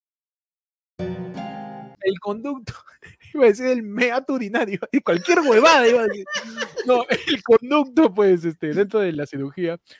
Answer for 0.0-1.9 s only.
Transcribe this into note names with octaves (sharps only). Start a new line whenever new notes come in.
B2 D#3 F3 F#3 F#4 D5
C3 D#3 G#3 G4 B4 F5